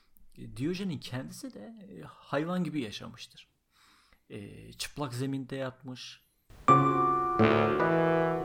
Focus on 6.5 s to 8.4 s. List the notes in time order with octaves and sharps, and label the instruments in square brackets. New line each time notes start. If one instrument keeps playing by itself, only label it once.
[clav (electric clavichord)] C#3 C4 [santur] F4 F#4 G#4 [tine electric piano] D6
[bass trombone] D2 [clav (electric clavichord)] A2 [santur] F#4 A#4
[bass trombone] E3 [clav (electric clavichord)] B4 D5 D#5